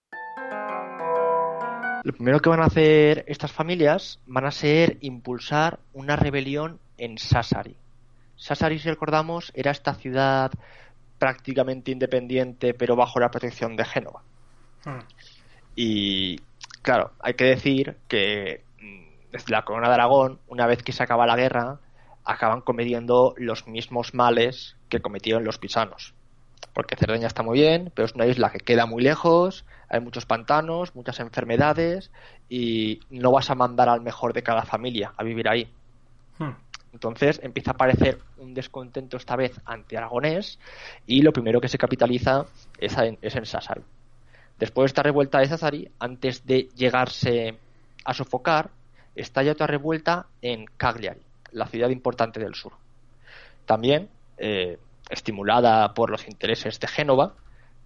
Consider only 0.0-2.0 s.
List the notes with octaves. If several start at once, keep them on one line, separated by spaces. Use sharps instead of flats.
A5
C4
G#3
F#3
E3
G3
A#3
F#5